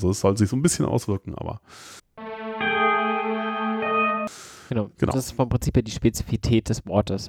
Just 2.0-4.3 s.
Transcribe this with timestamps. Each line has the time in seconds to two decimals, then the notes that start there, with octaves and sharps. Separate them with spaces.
2.18 A3
2.61 G#4 G5
3.82 D#5